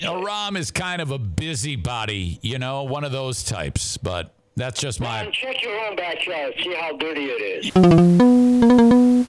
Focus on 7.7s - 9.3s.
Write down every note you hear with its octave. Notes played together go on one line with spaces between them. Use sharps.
F#3
F3
E3
F3
B3
A#3
B3
A#3
B3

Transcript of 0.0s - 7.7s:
Aram is kind of a busybody, you know, one of those types. But That's just my. And check your own backyard. See how dirty it is.